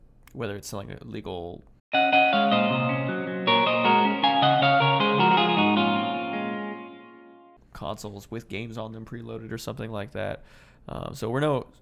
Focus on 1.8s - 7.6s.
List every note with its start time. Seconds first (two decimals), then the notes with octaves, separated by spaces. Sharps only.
1.94 C#4 D#5 F#5
2.13 C#4 D#5 F#5
2.33 G#3 C#5 F5
2.52 A#2 C5 D#5
2.70 C3
2.89 C#4
3.09 F#3
3.27 F#3
3.47 A#2 A#4 C#5
3.66 A#2 C5 D#5
3.84 G#3 F#4 A#4
4.05 C#4
4.23 C#4 F5 G#5
4.42 C#3 D#5 F#5
4.61 C#3 C#5 F5
4.80 C#3 A#4 C#5
5.00 G#3 G#4 C5
5.18 F3 F#4 A#4
5.31 F#4
5.37 G#3 F4 G#4
5.49 F4
5.57 G#2 D#4 F#4
5.76 A#2 C#4 F4
5.95 C4
6.14 A#2
6.33 G#3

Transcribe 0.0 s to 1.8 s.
whether it's selling illegal